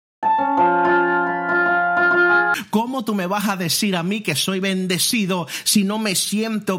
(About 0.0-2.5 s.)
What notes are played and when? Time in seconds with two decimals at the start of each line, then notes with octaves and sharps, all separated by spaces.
0.23 A5
0.38 C#4
0.57 F3
0.85 F4
1.27 B5
1.49 F4
1.66 F4
1.97 F4
2.11 F4
2.29 G#4